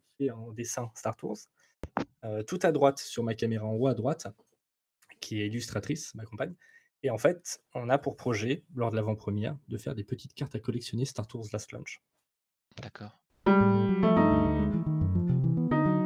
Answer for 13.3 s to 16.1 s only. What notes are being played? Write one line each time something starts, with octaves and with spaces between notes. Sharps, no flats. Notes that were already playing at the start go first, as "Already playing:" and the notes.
G3 G#3
A2
A3
F#3
F3 A3
G2 D#4
D2
D2
G#3
E3
D#3
F#2
F3
C3
E3
B3
D3 D#4
F#3